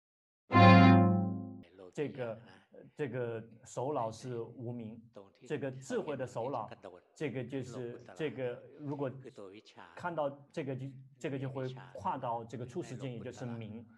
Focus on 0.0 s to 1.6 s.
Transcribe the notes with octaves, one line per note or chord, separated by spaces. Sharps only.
G#2 F#3 C4 F4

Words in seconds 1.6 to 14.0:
这个这个首脑是无明，这个智慧的首脑，这个就是这个如果看到这个就这个就会跨到这个初始间，也就是明。